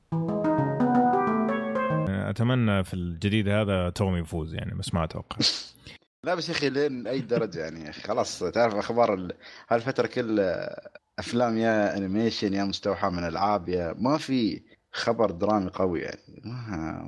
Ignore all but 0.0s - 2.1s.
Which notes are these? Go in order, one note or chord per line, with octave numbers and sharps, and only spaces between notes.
E3
G#3
D#4
C#3
B3
B3
G4
A3
C#5
C5
D#3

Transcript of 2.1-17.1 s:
أتمنى في الجديد هذا توم يفوز يعني بس ما أتوقع لا بس يا أخي لين أي درجة يعني يا أخي خلاص تعرف أخبار ال- هالفترة كل أفلام يا animation يا مستوحى من ألعاب يا ما في خبر درامي قوي يعني ما